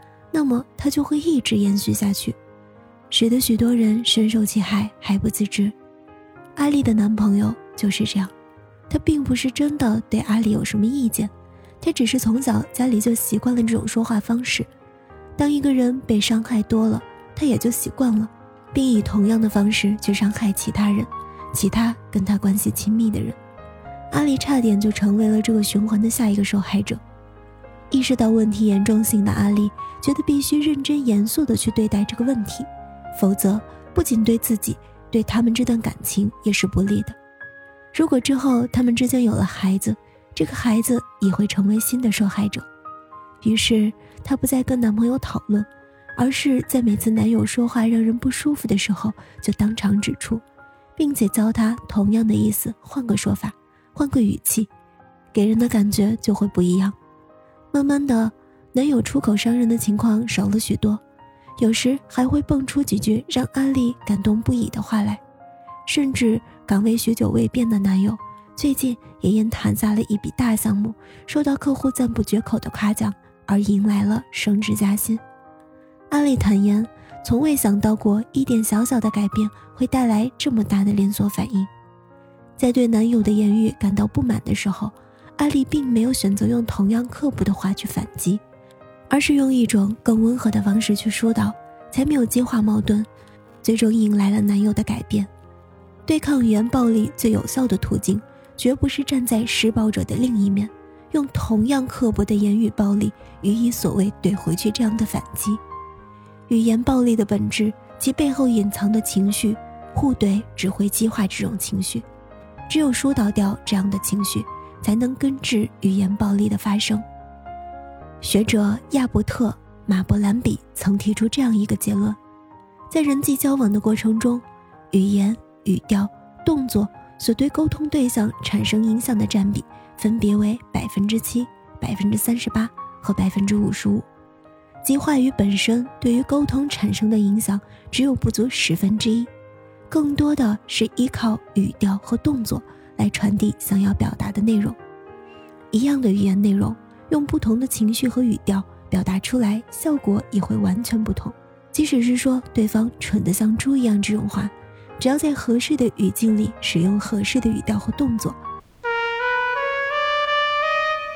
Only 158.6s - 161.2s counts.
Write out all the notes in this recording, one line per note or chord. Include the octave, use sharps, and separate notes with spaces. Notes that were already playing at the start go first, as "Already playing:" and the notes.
A#4
B4
C#5
D5
D5
D#5